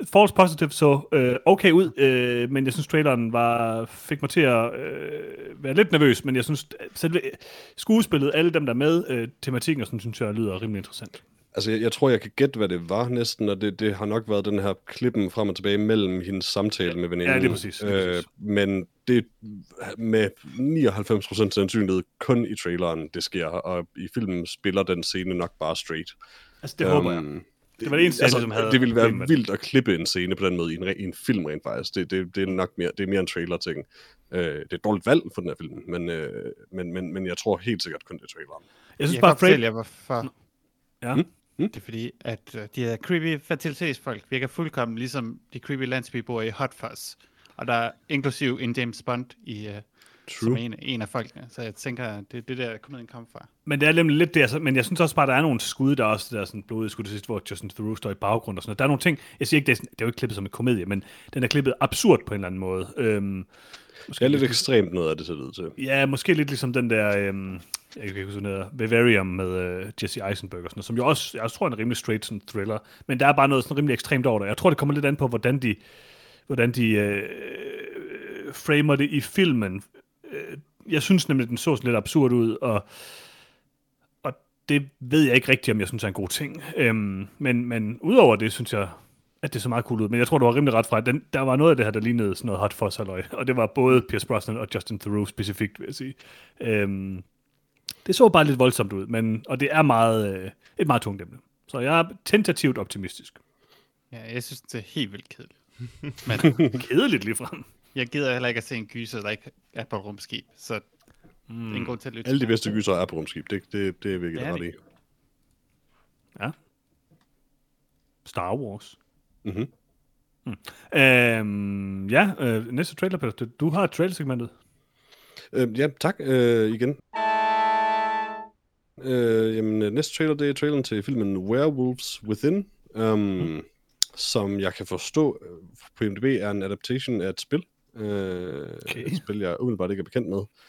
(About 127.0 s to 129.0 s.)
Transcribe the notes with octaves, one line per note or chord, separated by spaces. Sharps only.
G#3 A3 E4 A5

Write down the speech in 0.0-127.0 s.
False Positive så øh, okay ud, øh, men jeg synes, traileren var, fik mig til at øh, være lidt nervøs, men jeg synes, selve skuespillet, alle dem, der er med, øh, tematikken og sådan, synes jeg lyder rimelig interessant. Altså, jeg, jeg tror, jeg kan gætte, hvad det var næsten, og det, det har nok været den her klippen frem og tilbage mellem hendes samtale med veninden. Ja, lige præcis, lige Øh, præcis. men det er med 99% sandsynlighed kun i traileren, det sker, og i filmen spiller den scene nok bare straight. Altså, det håber jeg. Øhm, Det var det eneste, jeg ligesom havde det ville være med. vildt at klippe en scene på den måde i en, re- i en film rent faktisk. Det, det, det er nok mere, det er mere en trailer-ting. Øh, det er et dårligt valg for den her film, men, øh, men, men, men jeg tror helt sikkert kun det er traileren. Jeg synes jeg bare, kan fortælle Fred... jer, hvorfor. Mm. Det er fordi, at øh, de her creepy fertilitetsfolk virker fuldkommen ligesom de creepy landsbyboer i Hot Fuzz. Og der er inklusiv en James Bond i, uh, som True. en, en af folkene. Så jeg tænker, det er det der, komedien kom fra. Men det er nemlig lidt det, altså, men jeg synes også bare, der er nogle skud, der er også der sådan blodige skud til sidst, hvor Justin Theroux står i baggrund og sådan noget. Der er nogle ting, jeg siger ikke, det er, sådan, det er jo ikke klippet som en komedie, men den er klippet absurd på en eller anden måde. Øhm, Det er lidt ekstremt noget af det, det ud til. Ja, måske lidt ligesom den der, øhm, jeg kan ikke huske, hedder, Vivarium med øh, Jesse Eisenberg og sådan noget, som jo også, jeg også tror er en rimelig straight sådan thriller, men der er bare noget sådan rimelig ekstremt over det. Jeg tror, det kommer lidt an på, hvordan de, hvordan de øh, framer det i filmen. Øh, Jeg synes nemlig, den så sådan lidt absurd ud, og, og det ved jeg ikke rigtigt, om jeg synes er en god ting. Øhm, men, men udover det, synes jeg, at det så meget cool ud. Men jeg tror, du var rimelig ret fra. Den, der var noget af det her, der lignede sådan noget hot fuzz halløj. Og det var både Pierce Brosnan og Justin Theroux specifikt, vil jeg sige. Øhm, det så bare lidt voldsomt ud, men, og det er meget, øh, et meget tungt emne. Så jeg er tentativt optimistisk. Ja, jeg synes, det er helt vildt kedeligt. Men Kedeligt ligefrem. Jeg gider heller ikke at se en gyser, der ikke er på et rumskib. Så mm. det er en grund til at lytte. Alle de bedste gyser er på rumskib. Det, det, det er virkelig Det er ret i. Ja. Star Wars. Mhm. Mm. Øhm, ja, øh, næste trailer, Peter. Du- Du har trailersegmentet. Øh, ja, tak øh, igen.